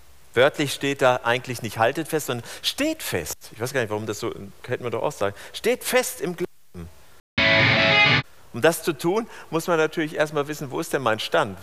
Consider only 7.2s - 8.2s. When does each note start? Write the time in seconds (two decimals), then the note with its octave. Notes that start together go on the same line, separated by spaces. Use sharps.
7.39 C#4 E4
7.59 A2 C3
7.77 C#4 E5
7.90 G#4
8.06 B2 D3